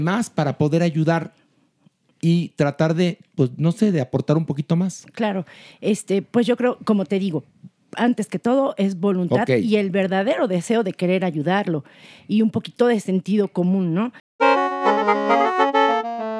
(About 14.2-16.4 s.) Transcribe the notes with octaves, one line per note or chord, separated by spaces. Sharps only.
C#4 A#4 C5
F#4
C#4
G#3 A4 B4
A4
G#3
G#4 A#4
C#4
A#3 G#4 A#4
G#4
F#4 A4
C#4 A4
C#4 A4
A#3
A#3
A3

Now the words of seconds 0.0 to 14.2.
más para poder ayudar y tratar de, pues, no sé, de aportar un poquito más? Claro, este, pues yo creo, como te digo, antes que todo es voluntad y el verdadero deseo de querer ayudarlo y un poquito de sentido común, ¿no?